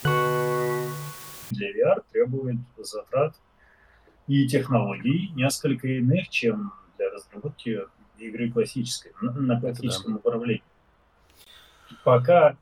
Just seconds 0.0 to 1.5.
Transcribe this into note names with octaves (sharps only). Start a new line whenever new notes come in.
B2 D3 C#6 F#6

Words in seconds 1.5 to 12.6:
для VR требует затрат и технологий несколько иных, чем для разработки игры классической, на, на классическом управлении. Пока